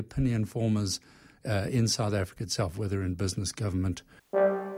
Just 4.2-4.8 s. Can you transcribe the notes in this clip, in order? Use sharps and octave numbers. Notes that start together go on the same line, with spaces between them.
G3